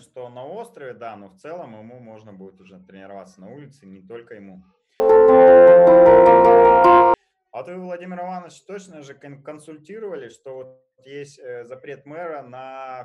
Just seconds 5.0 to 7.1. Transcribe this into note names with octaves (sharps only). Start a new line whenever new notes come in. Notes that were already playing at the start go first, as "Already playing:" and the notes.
Already playing: A3 C4
A4
C4
F3
F3
E4
A#4
A#3
A#3
A#4
F4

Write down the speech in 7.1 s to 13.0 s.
А вы, Владимир Иванович, точно же консультировали, что вот есть э, запрет мэра на